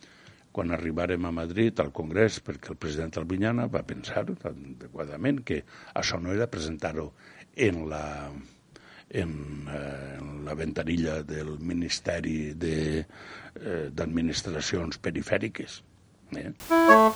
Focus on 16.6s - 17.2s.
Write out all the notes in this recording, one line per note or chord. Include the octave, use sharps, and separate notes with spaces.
E4
A3 C#5